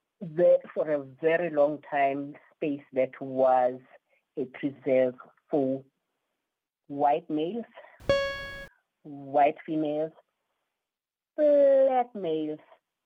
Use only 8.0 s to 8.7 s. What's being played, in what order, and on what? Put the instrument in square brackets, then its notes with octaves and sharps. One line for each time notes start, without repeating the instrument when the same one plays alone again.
[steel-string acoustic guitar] C#5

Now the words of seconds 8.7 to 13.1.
white females, black males,